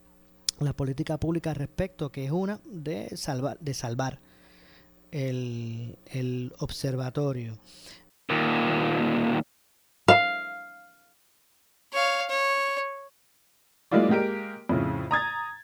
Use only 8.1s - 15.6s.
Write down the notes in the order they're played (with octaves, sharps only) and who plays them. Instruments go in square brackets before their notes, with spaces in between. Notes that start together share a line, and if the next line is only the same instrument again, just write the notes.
[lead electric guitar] D#2 A#2
[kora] F5
[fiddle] C#5 F5
C#5
[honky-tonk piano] F#3 G#3 A#3 E4 F4 D5
G#3 A#3 G4 A#4 D7
F2 A2 C#3
A#5 D#6 G#6 A6